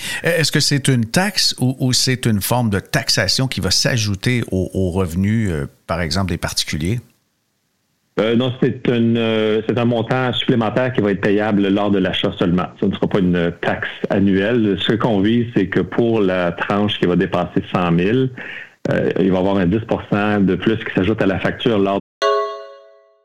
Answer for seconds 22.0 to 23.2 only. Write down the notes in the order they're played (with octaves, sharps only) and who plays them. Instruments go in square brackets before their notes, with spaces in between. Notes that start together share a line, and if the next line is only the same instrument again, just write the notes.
[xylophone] G#4 C#5 E5 C#6 F#6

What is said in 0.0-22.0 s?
Est-ce que c'est une taxe ou, c'est une forme de taxation qui va s'ajouter aux revenus, par exemple, des particuliers? Euh, non, c'est euh, un montant supplémentaire qui va être payable lors de l'achat seulement. Ce ne sera pas une taxe annuelle. Ce qu'on vise, c'est que pour la tranche qui va dépasser 100 000, euh, il va y avoir un 10% de plus qui s'ajoute à la facture lors